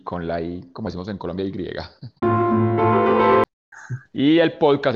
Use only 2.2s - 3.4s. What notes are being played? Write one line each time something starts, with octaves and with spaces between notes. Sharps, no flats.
A2 F4
A2
A2 F4 A4
G4 B4
C4 G4 B4
A4 C5